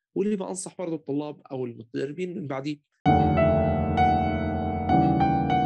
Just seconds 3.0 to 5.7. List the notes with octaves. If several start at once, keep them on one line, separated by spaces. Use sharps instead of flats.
F1 D#2 D3 F#5
E5
F#5
D#2 C#3 E3 G3 F#5
G5
F#5